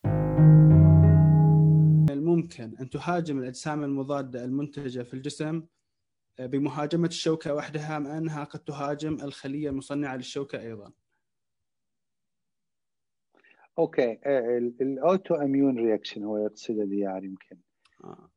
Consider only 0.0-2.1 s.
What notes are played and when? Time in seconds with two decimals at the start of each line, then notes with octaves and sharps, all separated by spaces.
0.04 G#1
0.37 D#3
0.70 F#2
1.03 G#3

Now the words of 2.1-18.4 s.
الممكن أن تهاجم الأجسام المضادة المنتجة في الجسم آه، بمهاجمة الشوكة وحدها أم أنها قد تهاجم الخلية المصنعة للشوكة أيضا؟ okay آه، ال autoimmune reaction هو يقصد ديار يمكن آه.